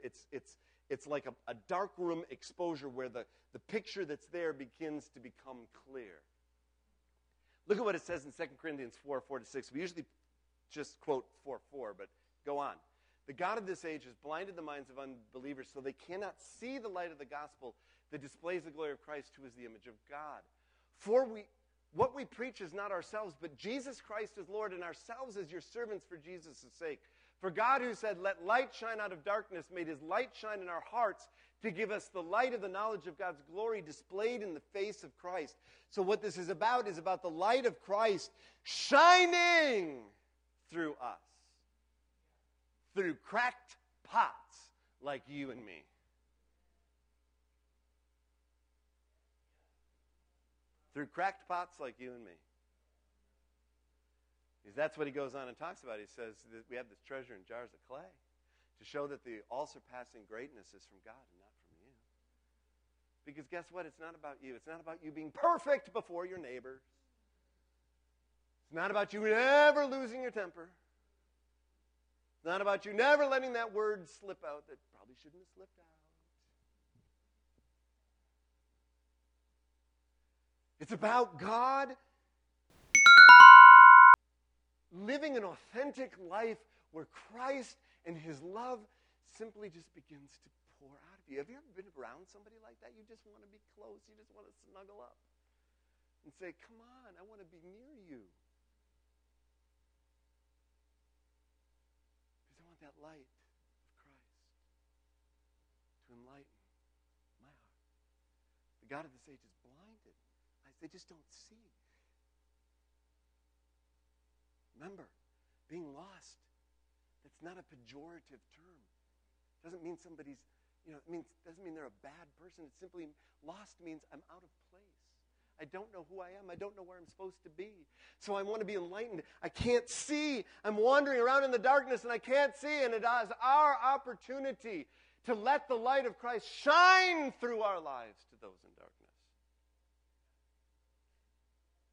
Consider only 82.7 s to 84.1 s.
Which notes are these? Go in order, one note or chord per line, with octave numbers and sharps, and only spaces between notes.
C#7
F6
F#6
B5
C6